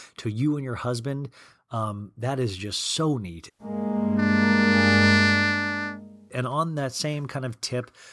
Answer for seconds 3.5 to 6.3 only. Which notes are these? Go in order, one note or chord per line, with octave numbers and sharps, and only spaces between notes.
G2 G#3 A#3
D4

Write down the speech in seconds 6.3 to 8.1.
And on that same kind of tip,